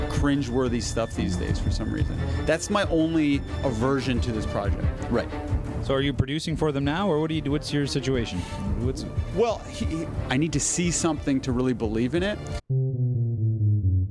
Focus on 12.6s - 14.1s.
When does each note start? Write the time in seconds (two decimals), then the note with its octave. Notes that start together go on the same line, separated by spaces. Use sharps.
12.70 C3
12.93 B2
13.15 A#2
13.37 A2
13.59 G#2
13.83 F#2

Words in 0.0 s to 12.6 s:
cringe-worthy stuff these days for some reason. That's my only aversion to this project. Right. So are you producing for them now, or what do you? What's your situation? What's Well, he, he- I need to see something to really believe in it.